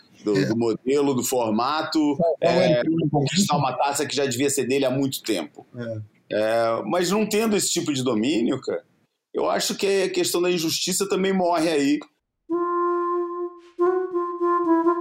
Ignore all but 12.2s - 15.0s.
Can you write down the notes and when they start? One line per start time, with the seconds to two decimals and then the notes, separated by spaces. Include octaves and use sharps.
12.50 E4
12.54 F4
13.79 F4
13.87 F#4
14.13 F4
14.39 F4
14.65 E4
14.85 F4